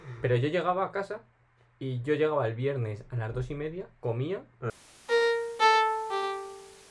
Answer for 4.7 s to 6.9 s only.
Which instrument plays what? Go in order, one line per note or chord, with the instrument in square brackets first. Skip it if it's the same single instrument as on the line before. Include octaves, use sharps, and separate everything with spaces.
[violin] A#4
A4
G4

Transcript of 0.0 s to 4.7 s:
Pero yo llegaba a casa y yo llegaba el viernes a las 2 y media, comía,